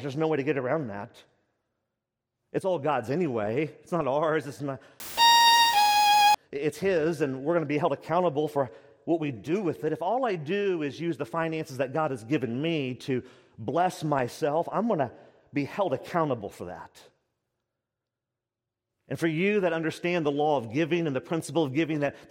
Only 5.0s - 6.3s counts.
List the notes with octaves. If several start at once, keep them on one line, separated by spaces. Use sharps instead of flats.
A#5
G#5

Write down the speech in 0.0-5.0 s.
There's no way to get around that. It's all God's anyway. It's not ours, it's, not,